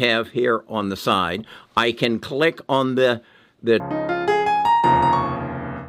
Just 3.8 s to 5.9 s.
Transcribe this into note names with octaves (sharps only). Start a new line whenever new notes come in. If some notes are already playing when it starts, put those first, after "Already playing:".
Already playing: C#2 C#3 F3
D#4
F4
G#4
G#5
A#5
F1 D#2 C#3 F3 A#5
A#5
C#6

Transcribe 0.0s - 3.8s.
have here on the side. I can click on the the